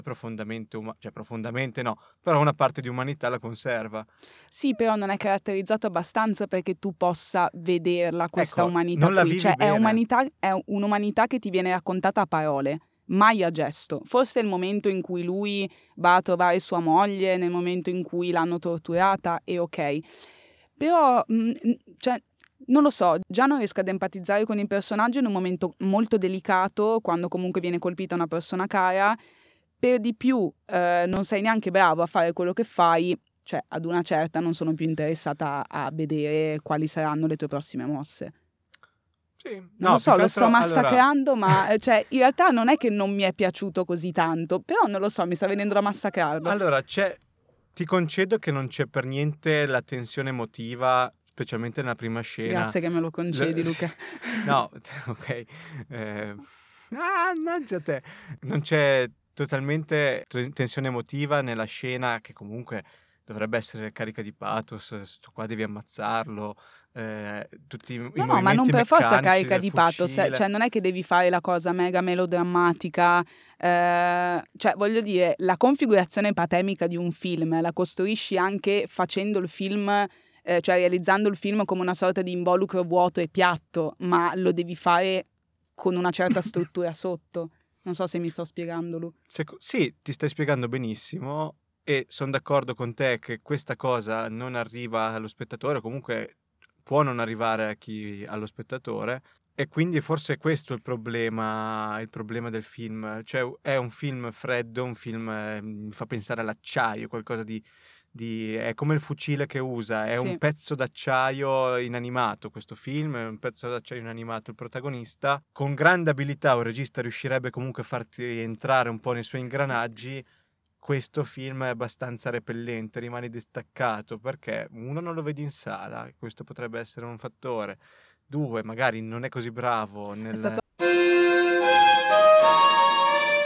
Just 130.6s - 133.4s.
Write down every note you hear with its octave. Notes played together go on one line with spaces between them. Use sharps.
F4 C5
C5 G#5
D#5
C#5 A#5
D5